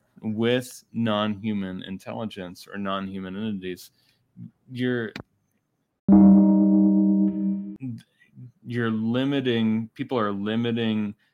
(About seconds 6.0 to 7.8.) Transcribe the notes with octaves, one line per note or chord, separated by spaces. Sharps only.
G3 D#4